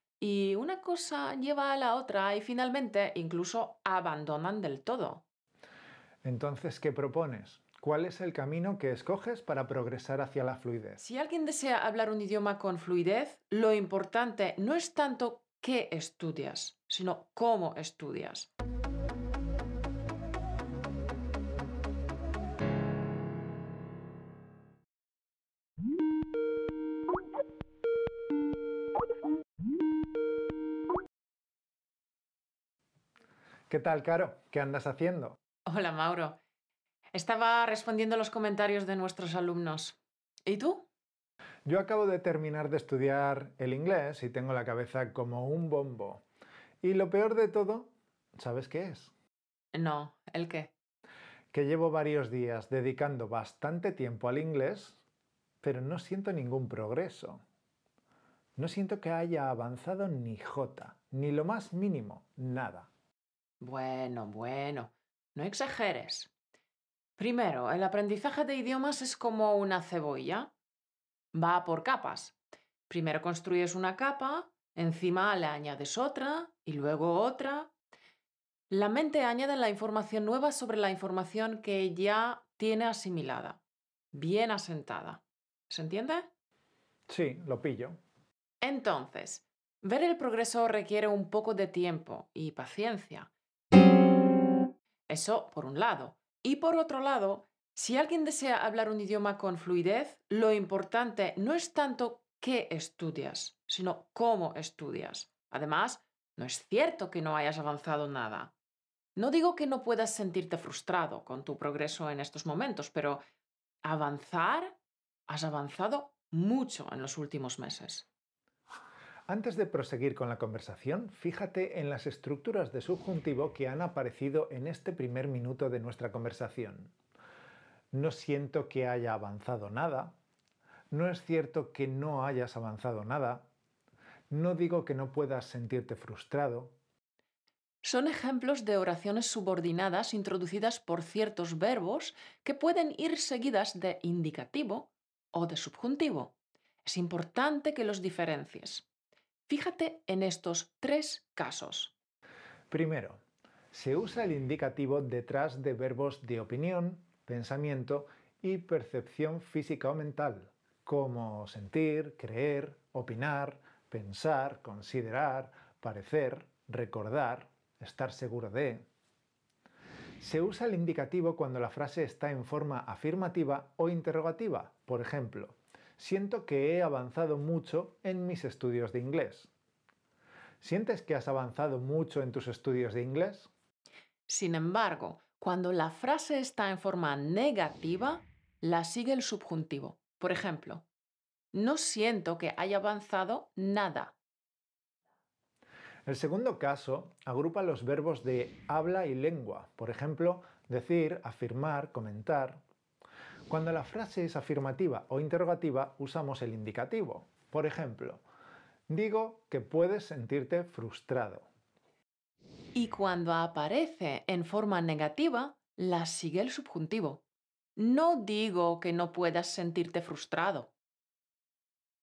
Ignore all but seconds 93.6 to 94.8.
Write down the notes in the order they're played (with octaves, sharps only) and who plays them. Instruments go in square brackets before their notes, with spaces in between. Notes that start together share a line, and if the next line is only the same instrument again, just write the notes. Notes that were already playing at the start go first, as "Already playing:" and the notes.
[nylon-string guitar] F#3 G3 C4 C#4 G#4 C5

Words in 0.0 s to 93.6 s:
y una cosa lleva a la otra y finalmente incluso abandonan del todo. Entonces, ¿qué propones? ¿Cuál es el camino que escoges para progresar hacia la fluidez? Si alguien desea hablar un idioma con fluidez, lo importante no es tanto qué estudias, sino cómo estudias. ¿Qué tal, Caro? ¿Qué andas haciendo? Hola, Mauro. Estaba respondiendo los comentarios de nuestros alumnos. ¿Y tú? Yo acabo de terminar de estudiar el inglés y tengo la cabeza como un bombo. Y lo peor de todo, ¿sabes qué es? No, ¿el qué? Que llevo varios días dedicando bastante tiempo al inglés, pero no siento ningún progreso. No siento que haya avanzado ni jota, ni lo más mínimo, nada. Bueno, bueno, no exageres. Primero, el aprendizaje de idiomas es como una cebolla. Va por capas. Primero construyes una capa, encima le añades otra y luego otra. La mente añade la información nueva sobre la información que ya tiene asimilada, bien asentada. ¿Se entiende? Sí, lo pillo. Entonces, ver el progreso requiere un poco de tiempo y paciencia.